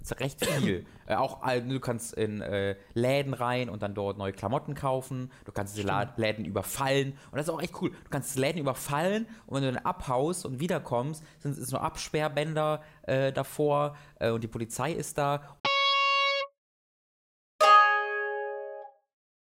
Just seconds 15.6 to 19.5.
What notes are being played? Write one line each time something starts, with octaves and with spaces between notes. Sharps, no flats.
C#5
G#4 C#5 D#5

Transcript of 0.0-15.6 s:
recht viel. äh, auch du kannst in Läden rein und dann dort neue Klamotten kaufen, du kannst diese Stimmt. Läden überfallen. Und das ist auch echt cool. Du kannst Läden überfallen und wenn du dann abhaust und wiederkommst, sind es nur Absperrbänder äh, davor äh, und die Polizei ist da.